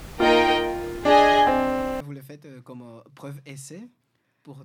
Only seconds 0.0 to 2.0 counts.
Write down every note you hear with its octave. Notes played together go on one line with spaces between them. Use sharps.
A#3 D#4 F4 A#4 D#5 G5
D4 G#4 D#5 G#5
C4